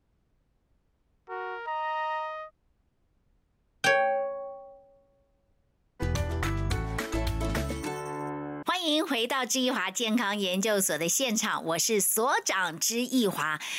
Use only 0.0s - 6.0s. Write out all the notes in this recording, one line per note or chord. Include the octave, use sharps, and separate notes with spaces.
F#4 A#4
D#5 A#5
C#5 G5